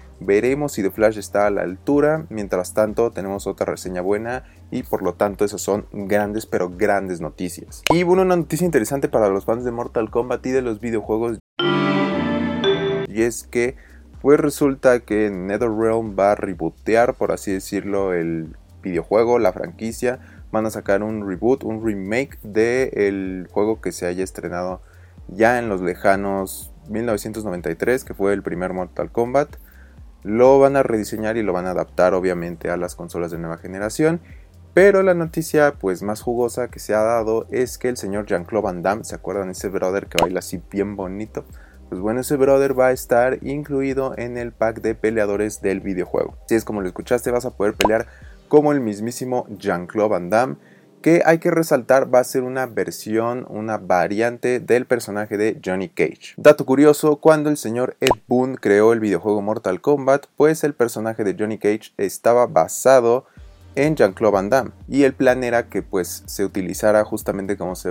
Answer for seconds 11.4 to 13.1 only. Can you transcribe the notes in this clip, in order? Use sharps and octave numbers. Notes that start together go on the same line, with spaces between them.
D3 G3 C#4 E4 F4 G4
F2 E3 A#3 D4 A4
D2 C#3 E3 G4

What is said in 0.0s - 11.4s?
Veremos si The Flash está a la altura. Mientras tanto, tenemos otra reseña buena y por lo tanto, esas son grandes, pero grandes noticias. Y bueno, una noticia interesante para los fans de Mortal Kombat y de los videojuegos,